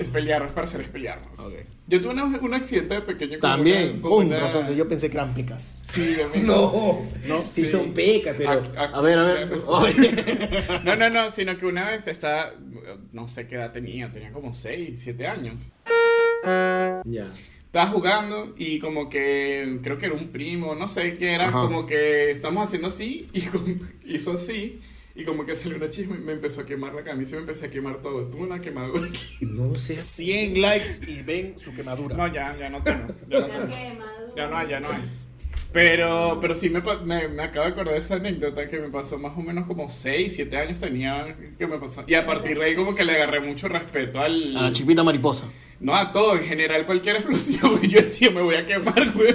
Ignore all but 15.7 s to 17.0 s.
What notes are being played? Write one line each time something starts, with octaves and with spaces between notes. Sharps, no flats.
A#4
F#3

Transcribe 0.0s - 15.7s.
Espeliarnos para ser espeliarnos. Ok. Yo tuve una- un accidente de pequeño. con También, con con una- razón, yo pensé que eran pecas. Sí, de mí. No, No, sí, sí. son pecas, pero. A- A ver, a ver. No, no, no, sino que una vez estaba, no sé qué edad tenía, tenía como 6, 7 años.